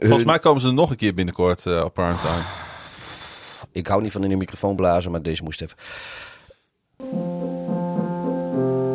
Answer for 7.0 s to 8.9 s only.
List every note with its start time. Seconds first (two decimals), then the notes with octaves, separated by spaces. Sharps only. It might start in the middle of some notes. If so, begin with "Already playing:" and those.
Already playing: C4
7.12 F3
7.40 C4
7.68 F3
7.96 F3
8.24 C4
8.52 C3